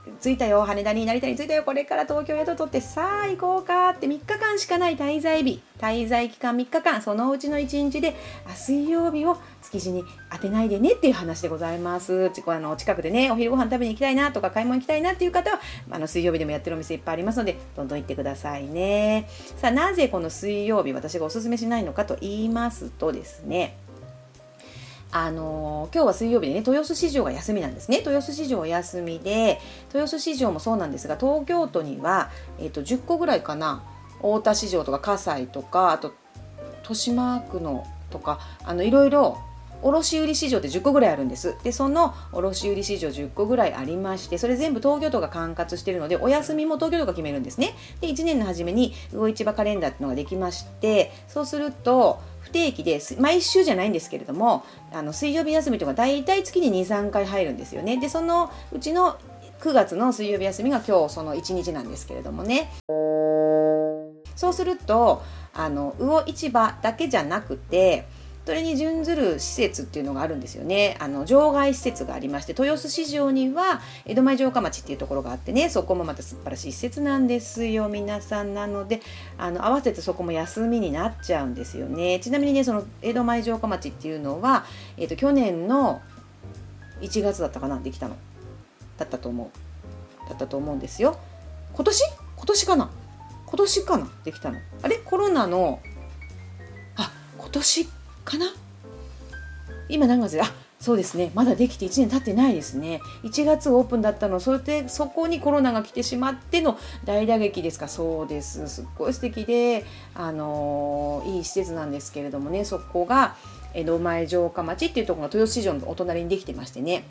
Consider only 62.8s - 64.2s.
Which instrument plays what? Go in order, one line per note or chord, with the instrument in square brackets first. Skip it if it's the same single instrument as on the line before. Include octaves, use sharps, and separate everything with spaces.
[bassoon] D#3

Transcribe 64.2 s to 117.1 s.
そうするとあの魚市場だけじゃなくてそれに準ずる施設っていうのがあるんですよね。あの場外施設がありまして豊洲市場には江戸前城下町っていうところがあってねそこもまた素晴らしい施設なんですよ皆さんなのであの合わせてそこも休みになっちゃうんですよね。ちなみにねその江戸前城下町っていうのは、えーと、去年の 1月だったかなできたの。だったと思う。だったと思うんですよ。今年？今年かな？今年かな？できたの。あれ？コロナのあ今年？かな？今何月？であそうですね。まだできて1年経ってないですね。1月オープンだったの。それでそこにコロナが来てしまっての大打撃ですか？そうです。すっごい素敵であの、いい施設なんですけれどもね。そこが江戸前城下町っていうところが豊洲市場のお隣にできてましてね。